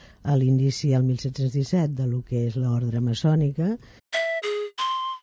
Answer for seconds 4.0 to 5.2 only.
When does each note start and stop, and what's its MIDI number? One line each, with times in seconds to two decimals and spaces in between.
4.13 4.39 76
4.43 4.64 68
4.78 5.12 84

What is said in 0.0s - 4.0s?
a l'inici al 1717 de lo que és l'ordre maçònica